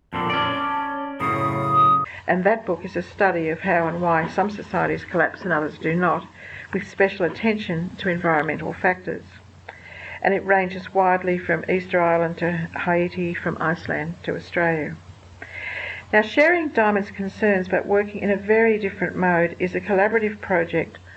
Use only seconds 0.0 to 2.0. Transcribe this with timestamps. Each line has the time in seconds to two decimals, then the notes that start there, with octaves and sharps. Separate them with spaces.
0.13 F2 A#2 D3 A5
0.30 C#4 D5
1.20 F#2 A2 C#3 D#6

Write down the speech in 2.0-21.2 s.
And that book is a study of how and why some societies collapse and others do not, with special attention to environmental factors. And it ranges widely from Easter Island to Haiti, from Iceland to Australia. Now, sharing Diamond's concerns but working in a very different mode is a collaborative project